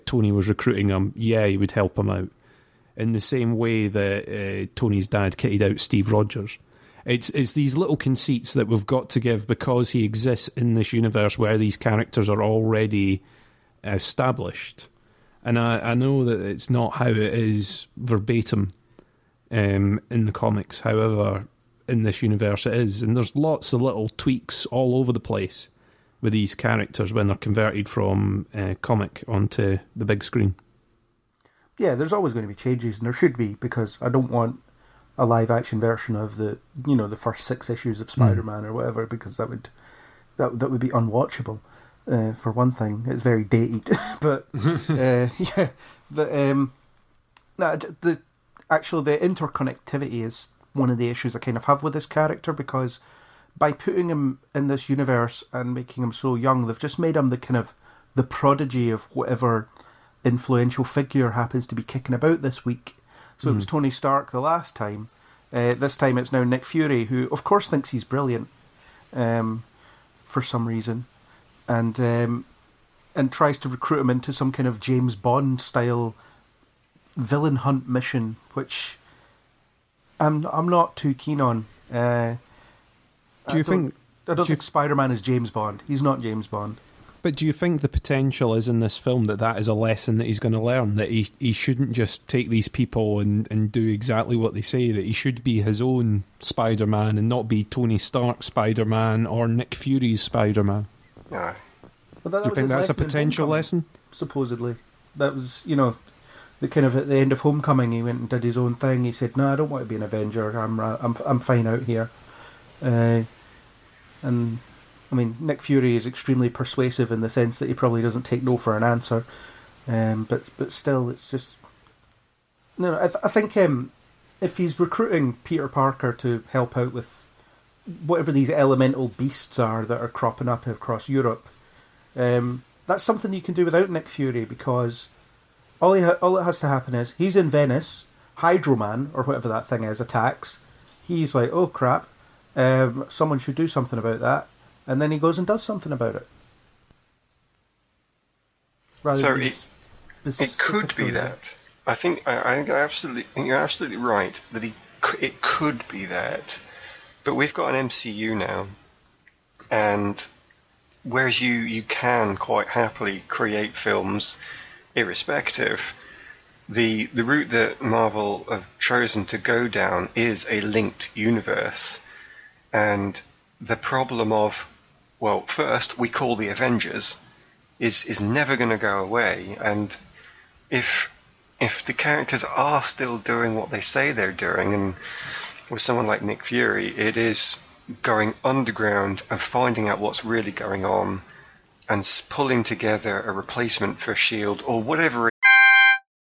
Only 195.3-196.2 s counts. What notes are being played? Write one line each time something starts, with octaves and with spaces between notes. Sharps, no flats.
G5 C6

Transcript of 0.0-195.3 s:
Tony was recruiting him, yeah, he would help him out. In the same way that uh, Tony's dad kitted out Steve Rogers. It's it's these little conceits that we've got to give because he exists in this universe where these characters are already established. And I, I know that it's not how it is verbatim um, in the comics. However, in this universe it is. And there's lots of little tweaks all over the place with these characters when they're converted from uh, comic onto the big screen. Yeah, there's always going to be changes, and there should be because I don't want a live action version of the you know the first six issues of Spider Man or whatever because that would that that would be unwatchable. Uh, for one thing, it's very dated, but uh, yeah, but um, no, the actual the interconnectivity is one of the issues I kind of have with this character because by putting him in this universe and making him so young, they've just made him the kind of the prodigy of whatever influential figure happens to be kicking about this week. So it was Tony Stark the last time. Uh, this time it's now Nick Fury, who of course thinks he's brilliant um, for some reason, and um, and tries to recruit him into some kind of James Bond style villain hunt mission, which I'm I'm not too keen on. Uh, Do you I think? I don't think Spider Man is James Bond. He's not James Bond. But do you think the potential is in this film that that is a lesson that he's going to learn? That he, he shouldn't just take these people and, and do exactly what they say, that he should be his own Spider Man and not be Tony Stark Spider Man or Nick Fury's Spider Man? Aye. But that, Do you think that's a potential lesson? Supposedly, that was you know, the kind of at the end of Homecoming, he went and did his own thing. He said, "No, I don't want to be an Avenger. I'm I'm I'm fine out here." Uh, and I mean, Nick Fury is extremely persuasive in the sense that he probably doesn't take no for an answer. Um, but but still, it's just no. I, th- I think um, if he's recruiting Peter Parker to help out with whatever these elemental beasts are that are cropping up across Europe, um, that's something you can do without Nick Fury because all he ha- all that has to happen is he's in Venice, Hydroman or whatever that thing is attacks. He's like, oh crap, um, someone should do something about that, and then he goes and does something about it. Rather So it- It could be that. I think I, I think absolutely I think you're absolutely right that he it could be that, but we've got an MCU now, and whereas you you can quite happily create films, irrespective. The the route that Marvel have chosen to go down is a linked universe, and the problem of well, first we call the Avengers is is never going to go away, and if if the characters are still doing what they say they're doing, and with someone like Nick Fury, it is going underground and finding out what's really going on, and pulling together a replacement for Shield or whatever